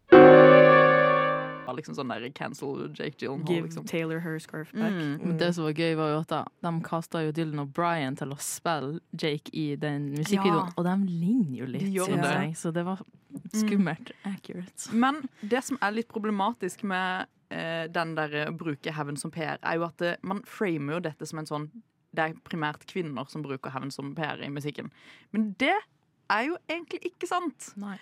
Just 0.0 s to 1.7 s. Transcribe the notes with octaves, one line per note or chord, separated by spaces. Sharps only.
D#3 C4 F#4 C#5 D5